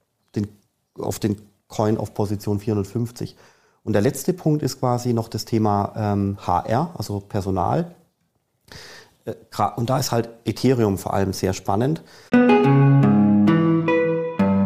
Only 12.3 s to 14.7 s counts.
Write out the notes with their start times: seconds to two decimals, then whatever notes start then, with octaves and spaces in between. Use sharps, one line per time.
12.34 B3
12.49 G#4
12.64 C#3
13.03 G#2
13.48 E3
13.88 B4
14.39 G2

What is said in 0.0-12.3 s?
den, auf den Coin auf Position 450. Und der letzte Punkt ist quasi noch das Thema ähm, HR, also Personal. Äh, und da ist halt Ethereum vor allem sehr spannend.